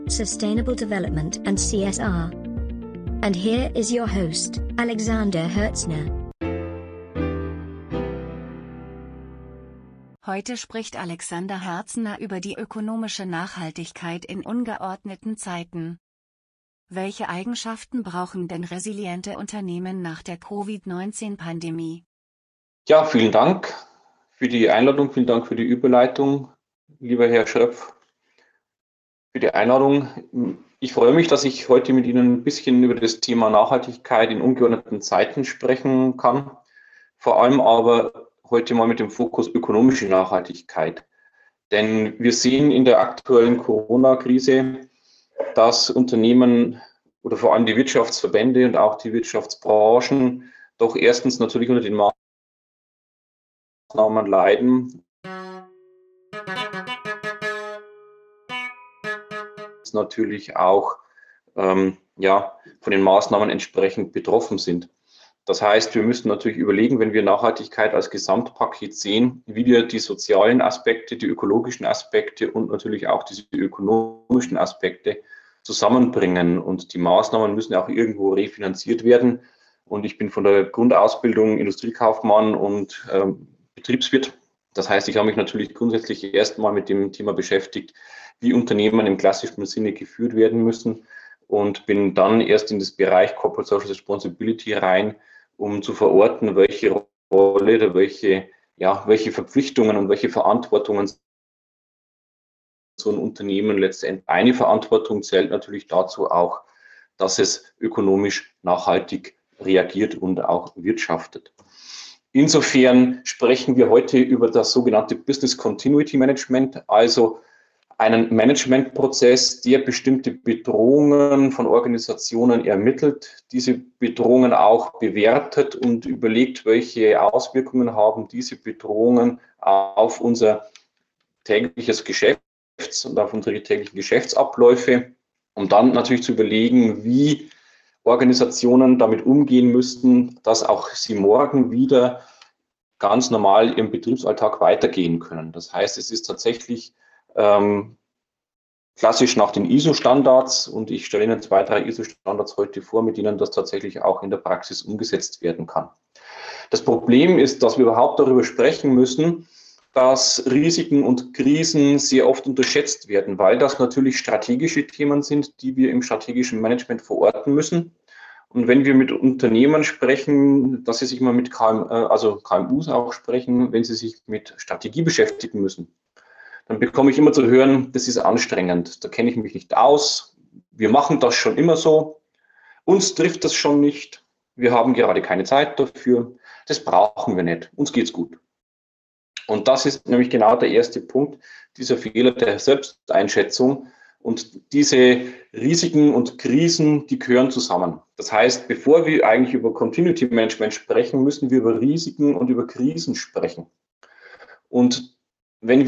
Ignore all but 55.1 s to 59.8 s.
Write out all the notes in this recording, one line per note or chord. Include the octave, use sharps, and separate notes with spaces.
F#3
G#3
F#3
B3
G#3
F#3
B3
G#3
G#3
G#3
B3
G#3
G#3
G#3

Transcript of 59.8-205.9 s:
natürlich auch ähm, ja, von den Maßnahmen entsprechend betroffen sind. Das heißt, wir müssen natürlich überlegen, wenn wir Nachhaltigkeit als Gesamtpaket sehen, wie wir die sozialen Aspekte, die ökologischen Aspekte und natürlich auch diese ökonomischen Aspekte zusammenbringen. Und die Maßnahmen müssen auch irgendwo refinanziert werden. Und ich bin von der Grundausbildung Industriekaufmann und ähm, Betriebswirt. Das heißt, ich habe mich natürlich grundsätzlich erstmal mit dem Thema beschäftigt, wie Unternehmen im klassischen Sinne geführt werden müssen und bin dann erst in das Bereich Corporate Social Responsibility rein, um zu verorten, welche Rolle oder welche, ja, welche Verpflichtungen und welche Verantwortungen so ein Unternehmen letztendlich. Eine Verantwortung zählt natürlich dazu auch, dass es ökonomisch nachhaltig reagiert und auch wirtschaftet. Insofern sprechen wir heute über das sogenannte Business Continuity Management, also einen Managementprozess, der bestimmte Bedrohungen von Organisationen ermittelt, diese Bedrohungen auch bewertet und überlegt, welche Auswirkungen haben diese Bedrohungen auf unser tägliches Geschäft und auf unsere täglichen Geschäftsabläufe, um dann natürlich zu überlegen, wie Organisationen damit umgehen müssten, dass auch sie morgen wieder ganz normal im Betriebsalltag weitergehen können. Das heißt, es ist tatsächlich ähm, klassisch nach den ISO-Standards und ich stelle Ihnen zwei, drei ISO-Standards heute vor, mit denen das tatsächlich auch in der Praxis umgesetzt werden kann. Das Problem ist, dass wir überhaupt darüber sprechen müssen, dass Risiken und Krisen sehr oft unterschätzt werden, weil das natürlich strategische Themen sind, die wir im strategischen Management verorten müssen. Und wenn wir mit Unternehmen sprechen, dass sie sich mal mit KM, äh, also KMUs auch sprechen, wenn sie sich mit Strategie beschäftigen müssen, dann bekomme ich immer zu hören, das ist anstrengend, da kenne ich mich nicht aus, wir machen das schon immer so, uns trifft das schon nicht, wir haben gerade keine Zeit dafür, das brauchen wir nicht, uns geht's gut. Und das ist nämlich genau der erste Punkt, dieser Fehler der Selbsteinschätzung. Und diese Risiken und Krisen, die gehören zusammen. Das heißt, bevor wir eigentlich über Continuity Management sprechen, müssen wir über Risiken und über Krisen sprechen. Und wenn